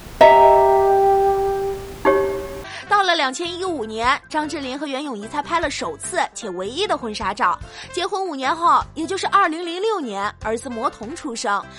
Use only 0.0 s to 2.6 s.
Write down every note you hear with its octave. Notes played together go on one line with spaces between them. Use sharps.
G4 D#5 E5 A#5
D#4 G4 C#5